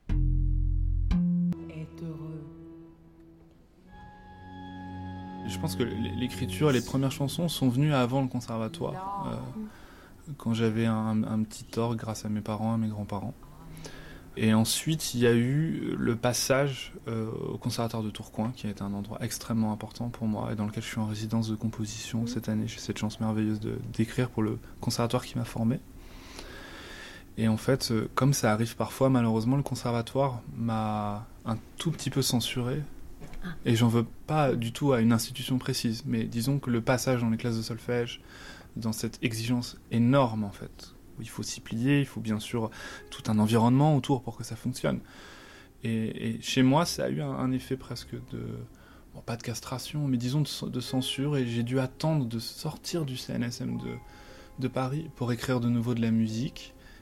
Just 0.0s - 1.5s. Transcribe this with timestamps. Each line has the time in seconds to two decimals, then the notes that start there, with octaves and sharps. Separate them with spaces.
0.09 F1
1.11 F3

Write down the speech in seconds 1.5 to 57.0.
est heureux. Je pense que l'écriture, les premières chansons sont venues avant le conservatoire, euh, quand j'avais un, un, petit orgue grâce à mes parents, à mes grands-parents. Et ensuite, il y a eu le passage euh, au conservatoire de Tourcoing, qui a été un endroit extrêmement important pour moi et dans lequel je suis en résidence de composition cette année. J'ai cette chance merveilleuse d'écrire pour le conservatoire qui m'a formé. Et en fait, euh, comme ça arrive parfois, malheureusement, le conservatoire m'a un tout petit peu censuré. Et j'en veux pas du tout à une institution précise, mais disons que le passage dans les classes de solfège, dans cette exigence énorme en fait, il faut s'y plier, il faut bien sûr tout un environnement autour pour que ça fonctionne. Et, chez moi, ça a eu un, effet presque de, bon, pas de castration, mais disons de, censure, et j'ai dû attendre de sortir du CNSM de, de Paris pour écrire de nouveau de la musique,